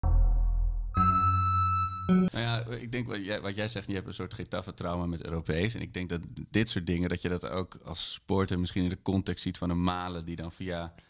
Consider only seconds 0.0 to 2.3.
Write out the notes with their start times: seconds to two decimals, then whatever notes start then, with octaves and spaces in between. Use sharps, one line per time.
0.03 E1
0.97 F#2 E6
2.09 F#3